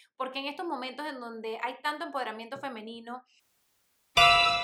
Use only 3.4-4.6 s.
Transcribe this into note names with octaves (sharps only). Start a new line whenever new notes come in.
B4 F5 D6 E6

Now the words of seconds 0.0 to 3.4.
porque en estos momentos en donde hay tanto empoderamiento femenino,